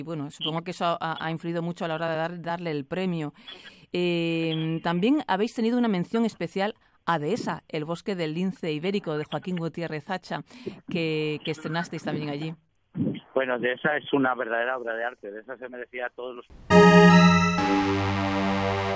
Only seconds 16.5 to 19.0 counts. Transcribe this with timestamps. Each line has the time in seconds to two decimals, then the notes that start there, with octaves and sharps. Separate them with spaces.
16.70 F#2 F3 G#4 D#5 A#5
17.10 E6 B6
17.58 G2 G#5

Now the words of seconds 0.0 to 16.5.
bueno, supongo que eso ha, influido mucho a la hora de dar, darle el premio. Eh, también habéis tenido una mención especial a Dehesa, el bosque del lince ibérico de Joaquín Gutiérrez Hacha, que, estrenasteis también allí. Bueno, de esa es una verdadera obra de arte, de esa se merecía todos los